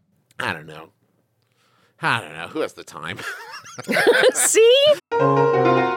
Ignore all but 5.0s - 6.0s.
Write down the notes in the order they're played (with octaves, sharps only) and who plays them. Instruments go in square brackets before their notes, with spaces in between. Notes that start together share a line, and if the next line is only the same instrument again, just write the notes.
[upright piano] A#4
[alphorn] C#3 [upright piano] C5
[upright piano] A#4
[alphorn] C3 [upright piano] F#4
[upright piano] F4
F#4